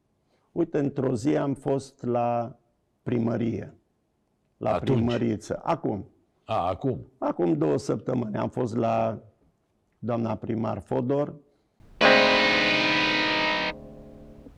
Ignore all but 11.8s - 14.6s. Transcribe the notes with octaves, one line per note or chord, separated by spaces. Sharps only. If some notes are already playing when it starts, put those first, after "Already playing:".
D2 G#3 C4 D#4 B4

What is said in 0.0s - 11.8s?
Uite, într-o zi am fost la primărie. La Atunci? primăriță. Acum. A, acum. Acum două săptămâni am fost la doamna primar Fodor